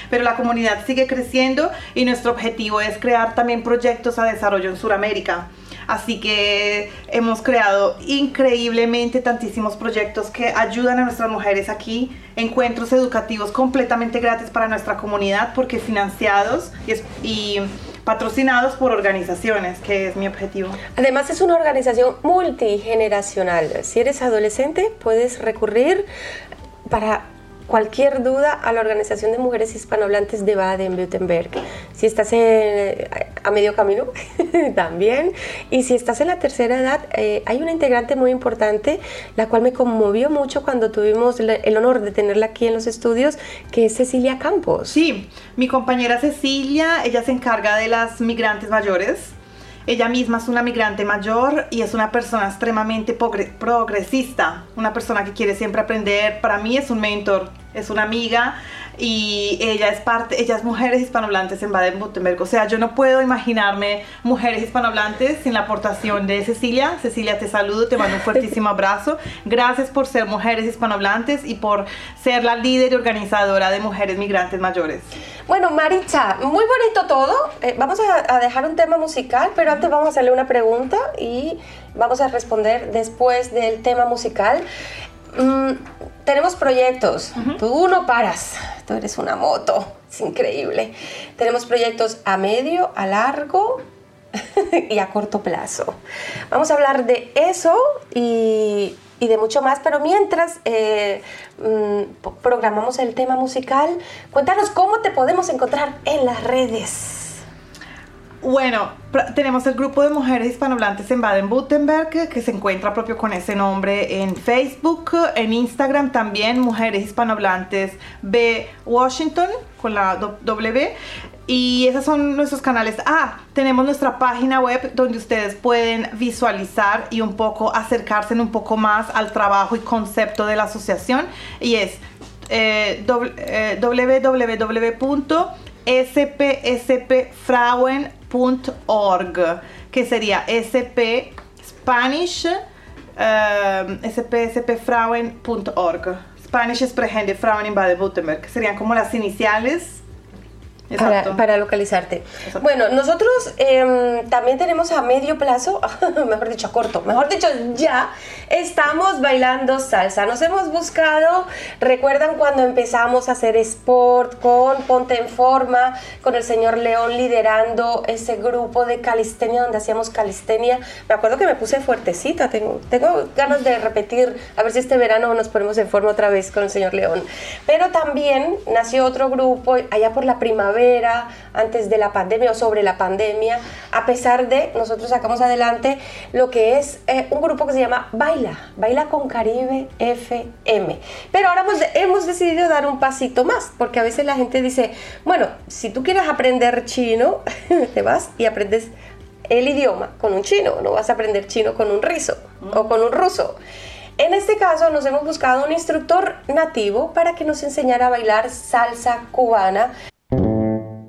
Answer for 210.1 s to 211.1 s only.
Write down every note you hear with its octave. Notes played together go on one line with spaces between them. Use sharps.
C3
F#2
A2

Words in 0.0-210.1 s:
pero la comunidad sigue creciendo y nuestro objetivo es crear también proyectos a desarrollo en Sudamérica. Así que hemos creado increíblemente tantísimos proyectos que ayudan a nuestras mujeres aquí, encuentros educativos completamente gratis para nuestra comunidad porque financiados y, patrocinados por organizaciones, que es mi objetivo. Además es una organización multigeneracional. Si eres adolescente puedes recurrir para cualquier duda a la Organización de Mujeres Hispanohablantes de Baden-Württemberg. Si estás en- a medio camino, también. Y si estás en la tercera edad, eh, hay una integrante muy importante, la cual me conmovió mucho cuando tuvimos el honor de tenerla aquí en los estudios, que es Cecilia Campos. Sí, mi compañera Cecilia, ella se encarga de las migrantes mayores. Ella misma es una migrante mayor y es una persona extremadamente progre- progresista, una persona que quiere siempre aprender. Para mí es un mentor, es una amiga y ella es parte, ella es Mujeres Hispanohablantes en Baden-Württemberg. O sea, yo no puedo imaginarme Mujeres Hispanohablantes sin la aportación de Cecilia. Cecilia, te saludo, te mando un fuertísimo abrazo. Gracias por ser Mujeres Hispanohablantes y por ser la líder y organizadora de Mujeres Migrantes Mayores. Bueno, Maritza, muy bonito todo. Eh, vamos a, a dejar un tema musical, pero antes vamos a hacerle una pregunta y vamos a responder después del tema musical. Mm, tenemos proyectos, tú no paras, tú eres una moto, es increíble. Tenemos proyectos a medio, a largo y a corto plazo. Vamos a hablar de eso y, y de mucho más, pero mientras eh, mm, programamos el tema musical, cuéntanos cómo te podemos encontrar en las redes. Bueno, tenemos el grupo de mujeres hispanohablantes en Baden-Württemberg que se encuentra propio con ese nombre en Facebook, en Instagram también, Mujeres Hispanohablantes B Washington con la W. Y esos son nuestros canales. Ah, tenemos nuestra página web donde ustedes pueden visualizar y un poco acercarse un poco más al trabajo y concepto de la asociación. Y es eh, www.spspfrauen.org que sería sp Spanish eh, spspfrauen.org Spanish Sprechende Frauen in Baden-Württemberg serían como las iniciales Para, Exacto. para localizarte. Bueno, nosotros em, también tenemos a medio plazo, mejor dicho, a corto, mejor dicho, ya estamos bailando salsa. Nos hemos buscado, recuerdan cuando empezamos a hacer sport con Ponte en Forma, con el señor León liderando ese grupo de calistenia donde hacíamos calistenia. Me acuerdo que me puse fuertecita, tengo, tengo ganas de repetir, a ver si este verano nos ponemos en forma otra vez con el señor León. Pero también nació otro grupo allá por la primavera, antes de la pandemia o sobre la pandemia, a pesar de nosotros sacamos adelante lo que es eh, un grupo que se llama Baila, Baila con Caribe FM. Pero ahora hemos, hemos decidido dar un pasito más, porque a veces la gente dice, bueno, si tú quieres aprender chino, te vas y aprendes el idioma con un chino, no vas a aprender chino con un rizo o con un ruso. En este caso nos hemos buscado un instructor nativo para que nos enseñara a bailar salsa cubana